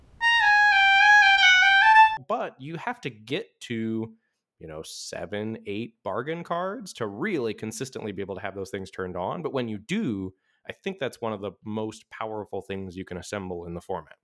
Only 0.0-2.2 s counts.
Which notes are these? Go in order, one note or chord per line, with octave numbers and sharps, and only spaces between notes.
A#5
G#5
G5
G#5
G5
G5
F#5
G5
A5
A5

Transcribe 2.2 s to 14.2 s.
But you have to get to you know, seven, eight bargain cards to really consistently be able to have those things turned on. But when you do, I think that's one of the most powerful things you can assemble in the format.